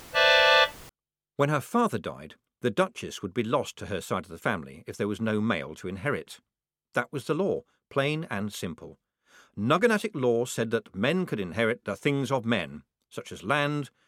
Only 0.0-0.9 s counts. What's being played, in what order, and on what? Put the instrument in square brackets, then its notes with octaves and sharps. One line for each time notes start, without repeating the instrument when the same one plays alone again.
[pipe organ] B4 C5 D5 E5 A5 D6